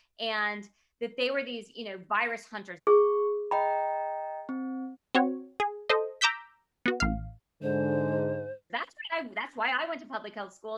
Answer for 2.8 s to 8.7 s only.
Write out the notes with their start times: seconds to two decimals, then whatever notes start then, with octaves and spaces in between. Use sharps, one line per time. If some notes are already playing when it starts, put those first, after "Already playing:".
2.87 G#4 C#6
3.51 D#5 G5 A#5 B5
4.49 C4
5.15 C4 F#4 C#5
5.60 G#4
5.89 A4 C5 D#5
6.21 A#5 D6 E6 G6 B6
6.86 B3 F#4
7.00 A1 F5
7.63 G#2 D3 G#3 C5